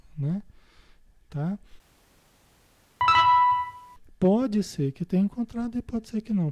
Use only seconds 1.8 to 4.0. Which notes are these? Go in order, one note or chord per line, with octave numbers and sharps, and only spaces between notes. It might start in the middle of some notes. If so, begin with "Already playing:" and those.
B5
E6
B5